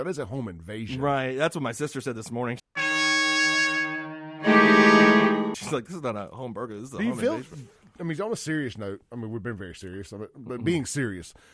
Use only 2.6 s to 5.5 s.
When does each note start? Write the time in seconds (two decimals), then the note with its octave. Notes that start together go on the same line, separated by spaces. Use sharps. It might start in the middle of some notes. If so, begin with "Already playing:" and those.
2.77 D#3 C#5
4.43 E3 G#3 A3 D#4 G4 C#5